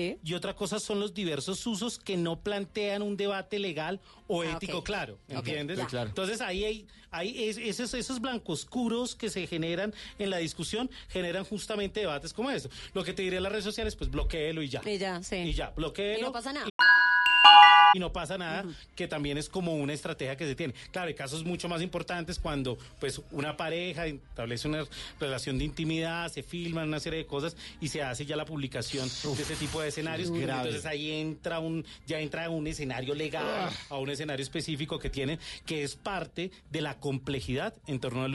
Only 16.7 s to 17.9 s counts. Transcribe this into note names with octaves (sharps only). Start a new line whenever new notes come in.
B5 F#6 G#6
F7
G#5 B5 D6 F#6 F7 F#7
B6